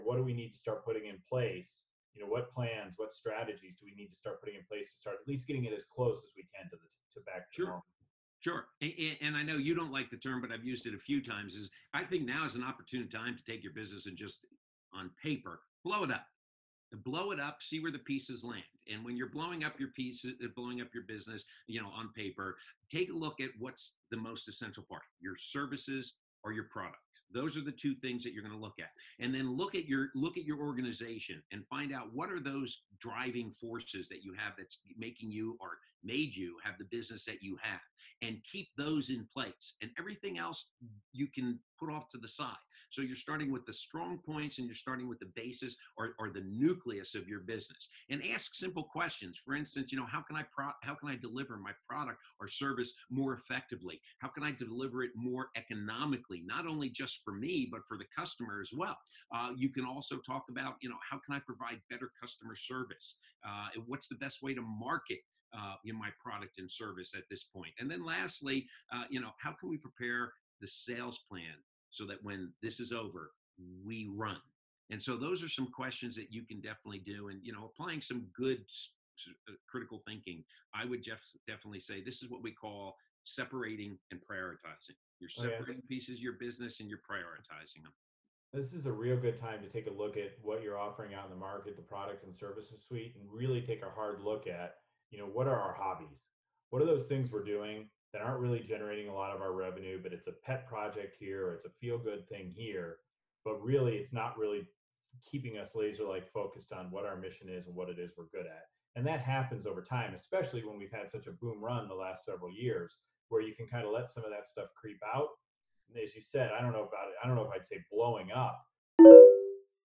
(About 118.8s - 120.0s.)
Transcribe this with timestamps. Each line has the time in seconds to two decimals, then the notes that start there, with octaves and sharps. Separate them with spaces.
118.99 E4
119.05 C#5
119.11 B4
119.17 G4